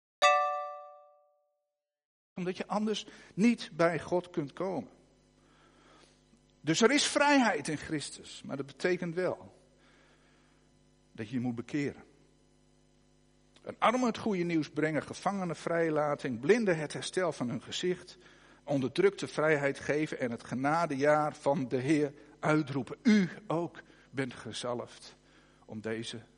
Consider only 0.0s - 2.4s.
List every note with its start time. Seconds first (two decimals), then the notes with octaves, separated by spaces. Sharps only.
0.22 D5 F#5 D6 B6 E7